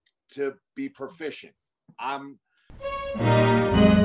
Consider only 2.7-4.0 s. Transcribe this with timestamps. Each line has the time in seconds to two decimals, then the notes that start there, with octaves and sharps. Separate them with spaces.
2.83 C#5
3.20 A#2 G3 A#3 D#4
3.71 A1 F2 F#3 G#3 D#5 F#6